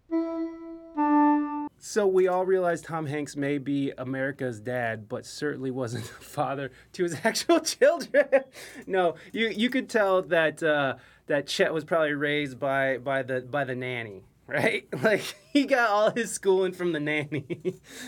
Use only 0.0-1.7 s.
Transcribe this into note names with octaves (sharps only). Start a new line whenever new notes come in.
E4
D4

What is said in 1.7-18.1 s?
So we all realize Tom Hanks may be America's dad, but certainly wasn't the father to his actual children. no, you you could tell that uh, that Chet was probably raised by by the by the nanny. Right? Like he got all his schooling from the nanny.